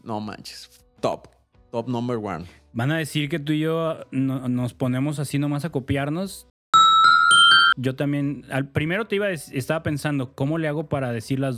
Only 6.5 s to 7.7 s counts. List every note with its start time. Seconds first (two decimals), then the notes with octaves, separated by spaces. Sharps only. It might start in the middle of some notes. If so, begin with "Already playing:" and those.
6.74 E6
7.04 F6
7.31 G7
7.51 G6